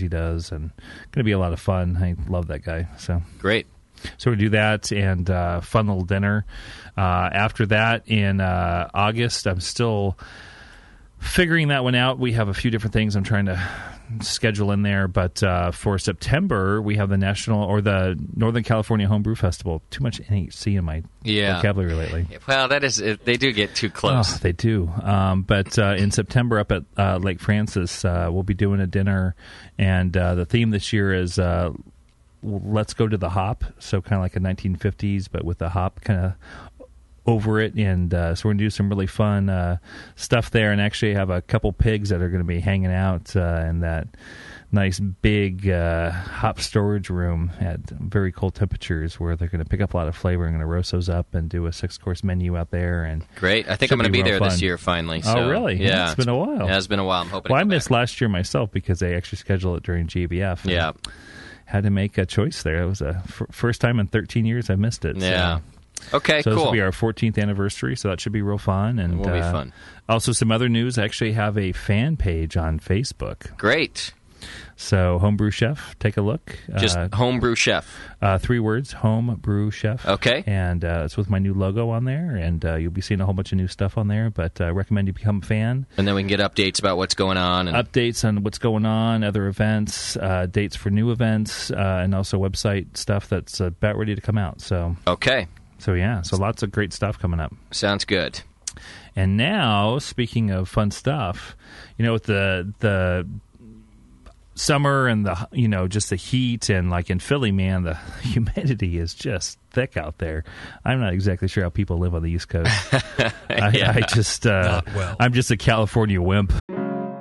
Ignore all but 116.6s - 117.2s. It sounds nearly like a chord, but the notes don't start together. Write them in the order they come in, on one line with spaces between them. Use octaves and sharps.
F#3 G#3 C#3